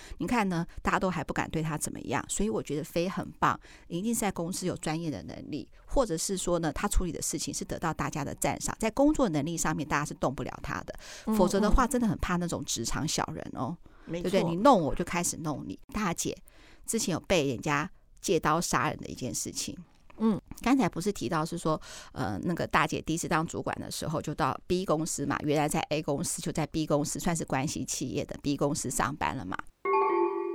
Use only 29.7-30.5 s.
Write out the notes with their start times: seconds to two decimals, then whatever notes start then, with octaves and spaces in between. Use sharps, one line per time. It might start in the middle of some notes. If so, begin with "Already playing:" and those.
29.85 G4
29.93 A5
30.01 G#4
30.10 F4